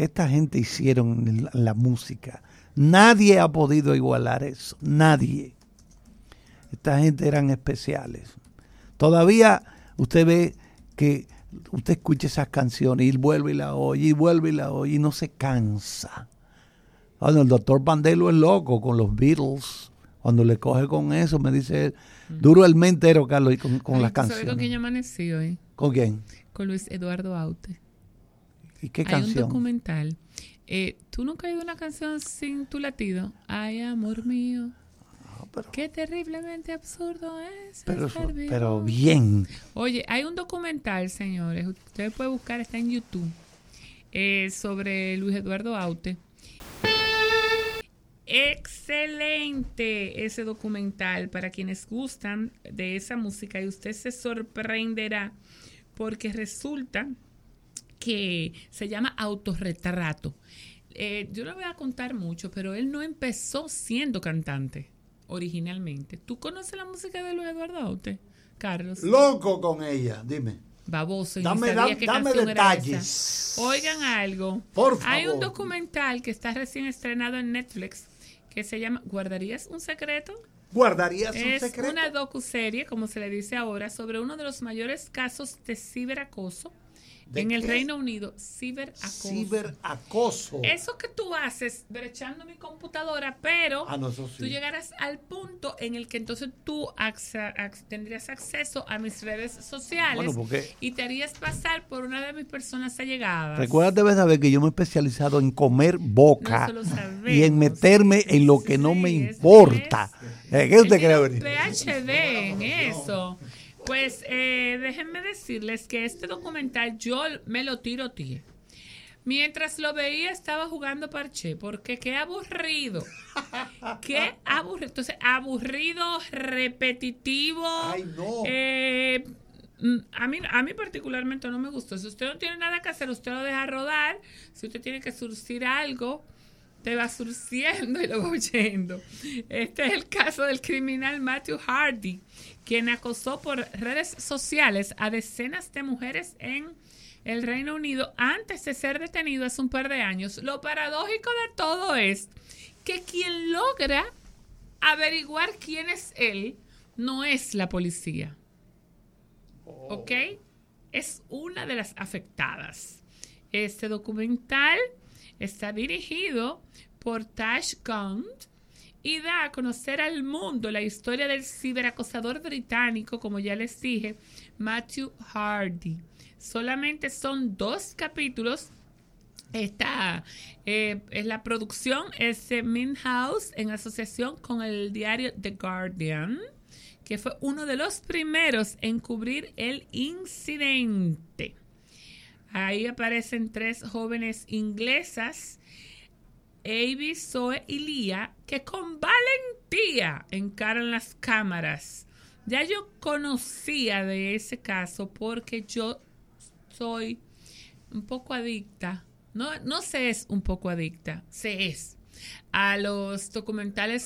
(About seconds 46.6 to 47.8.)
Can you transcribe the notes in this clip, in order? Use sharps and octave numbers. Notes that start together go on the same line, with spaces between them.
A4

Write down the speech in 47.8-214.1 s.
Excelente ese documental para quienes gustan de esa música y usted se sorprenderá porque resulta que se llama autorretrato. Eh, yo le voy a contar mucho, pero él no empezó siendo cantante originalmente. ¿Tú conoces la música de Luis Eduardo Aute, Carlos? Loco con ella, dime. Baboso. y Dame- sabía dame detalles. Oigan algo. Por Hay un favor. documental que está recién estrenado en Netflix que se llama ¿Guardarías un secreto? ¿Guardarías un Es secreto? una docuserie, como se le dice ahora, sobre uno de los mayores casos de ciberacoso ¿De en el? Reino Unido, ciberacoso. Ciberacoso. Eso que tú haces brechando mi computadora, pero Ah, no, sí. tú llegarás al punto en el que entonces tú tendrías acceso a mis redes sociales Bueno, porque- y te harías pasar por una de mis personas allegadas. Recuerda, debes saber que yo me he especializado en comer boca No, sabemos. y en meterme en lo que no me es- importa. Eh, ¿Qué usted cree venir? PhD en eso. Pues eh, déjenme decirles que este documental yo me lo tiro tío. Mientras lo veía estaba jugando parche, porque qué aburrido. Qué aburrido. Entonces, aburrido, repetitivo. Ay, no. Eh, mm, a mí, a mí particularmente no me gustó. Si usted no tiene nada que hacer, usted lo deja rodar. Si usted tiene que surcir algo, te va surciendo y lo va oyendo. Este es el caso del criminal Matthew Hardy, quien acosó por redes sociales a decenas de mujeres en el Reino Unido antes de ser detenido hace un par de años. Lo paradójico de todo es que quien logra averiguar quién es él no es la policía. ¿Ok? Es una de las afectadas. Este documental está dirigido por Tash y da a conocer al mundo la historia del ciberacosador británico, como ya les dije, Matthew Hardy. Solamente son dos capítulos. Esta eh, es la producción, es Min House en asociación con el diario The Guardian, que fue uno de los primeros en cubrir el incidente. Ahí aparecen tres jóvenes inglesas, Avi, Zoe y Lia, que con valentía encaran las cámaras. Ya yo conocía de ese caso porque yo soy un poco adicta. No, no se es un poco adicta, se es a los documentales